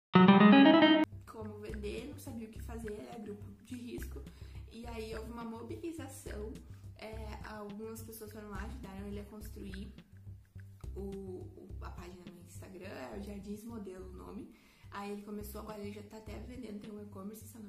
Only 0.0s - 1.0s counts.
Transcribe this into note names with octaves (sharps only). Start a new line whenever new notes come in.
F#3
G3
G#3
C#4
D#4
E4
D#4